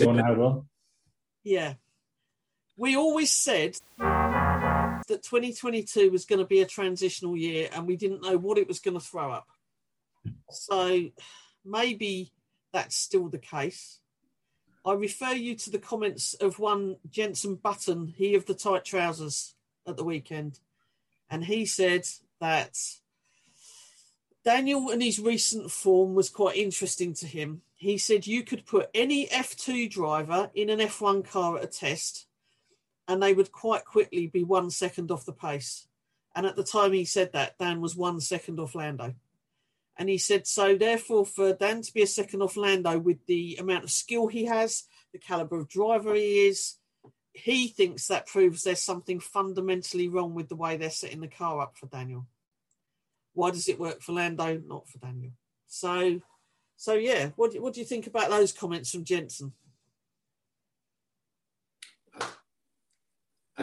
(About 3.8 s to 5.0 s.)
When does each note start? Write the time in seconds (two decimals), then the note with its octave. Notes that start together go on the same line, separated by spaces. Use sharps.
4.00 D#2 D#3 F#3 G4
4.30 E2 C#3 F3 B4
4.60 D#2 C#3 F3 B4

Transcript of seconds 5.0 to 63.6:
that 2022 was going to be a transitional year and we didn't know what it was going to throw up. So maybe that's still the case. I refer you to the comments of one Jensen Button, he of the tight trousers, at the weekend. And he said that Daniel and his recent form was quite interesting to him. He said you could put any F2 driver in an F1 car at a test and they would quite quickly be one second off the pace. And at the time he said that, Dan was one second off Lando. And he said, so therefore, for Dan to be a second off Lando with the amount of skill he has, the caliber of driver he is, he thinks that proves there's something fundamentally wrong with the way they're setting the car up for Daniel. Why does it work for Lando, not for Daniel? So, so yeah. What do, what do you think about those comments from Jensen? I